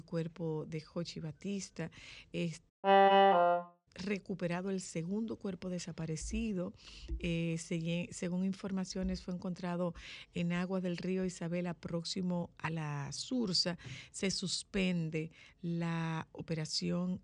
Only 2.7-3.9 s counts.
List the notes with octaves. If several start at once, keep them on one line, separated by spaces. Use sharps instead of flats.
G3
G3
F3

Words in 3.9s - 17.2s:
recuperado el segundo cuerpo desaparecido, eh, según informaciones fue encontrado en aguas del río Isabela próximo a la Sursa, se suspende la operación